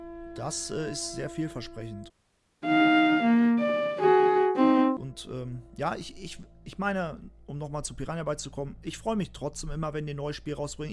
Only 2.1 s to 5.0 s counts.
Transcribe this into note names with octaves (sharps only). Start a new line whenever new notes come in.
D#4 F5
A#3
D5
F#4 G#4
C4 D#4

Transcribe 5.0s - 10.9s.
Und ähm, ja, ich, ich, ich meine, um nochmal zu Piranha beizukommen, ich freue mich trotzdem immer, wenn die ein neues Spiel rausbringen.